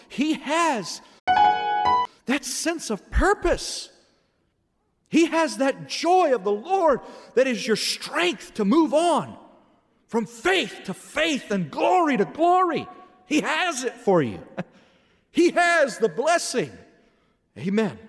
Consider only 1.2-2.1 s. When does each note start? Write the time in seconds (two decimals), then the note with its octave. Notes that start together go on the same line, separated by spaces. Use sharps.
1.28 F#5
1.36 G#5
1.44 F#5
1.85 B5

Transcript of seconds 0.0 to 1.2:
He has